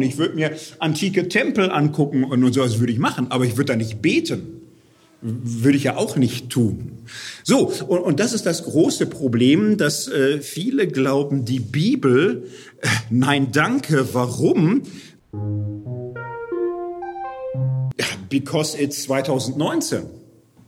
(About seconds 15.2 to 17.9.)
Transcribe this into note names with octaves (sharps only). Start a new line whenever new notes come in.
G#2
B2
A#4
F4
G5
C5
C3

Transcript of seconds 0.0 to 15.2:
Ich würde mir antike Tempel angucken und so, das würde ich machen, aber ich würde da nicht beten. Würde ich ja auch nicht tun. So, und, und das ist das große Problem, dass äh, viele glauben, die Bibel, äh, nein, danke, warum?